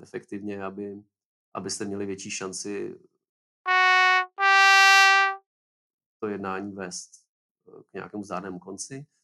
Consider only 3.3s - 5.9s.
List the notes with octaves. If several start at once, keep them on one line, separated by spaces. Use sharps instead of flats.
F#4
G4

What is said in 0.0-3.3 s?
efektivně, aby, abyste měli větší šanci